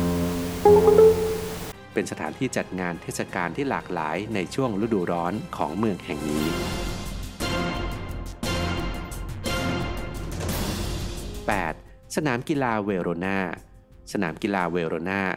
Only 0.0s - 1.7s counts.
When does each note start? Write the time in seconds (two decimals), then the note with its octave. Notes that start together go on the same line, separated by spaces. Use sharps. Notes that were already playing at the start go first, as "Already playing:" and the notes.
Already playing: F2
0.65 F2 G#4
0.76 A4
0.87 G#4
0.98 A4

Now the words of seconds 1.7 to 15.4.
เป็นสถานที่จัดงานเทศกาลที่หลากหลายในช่วงฤดูร้อนของเมืองแห่งนี้สนามกีฬาเวโรนาสนามกีฬาเวโรนา